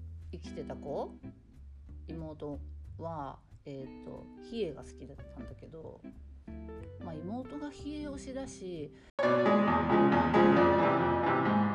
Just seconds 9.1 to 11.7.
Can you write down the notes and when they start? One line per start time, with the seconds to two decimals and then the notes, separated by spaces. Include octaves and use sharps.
9.19 C#5
9.23 B2 D5
9.46 G#3
9.67 E2
9.89 C#3 F3 G#3
10.12 E2
10.34 C#3 F3 G#3
10.56 F2 D5
10.78 C3 E3
11.00 F2
11.23 C3 E3
11.45 G#2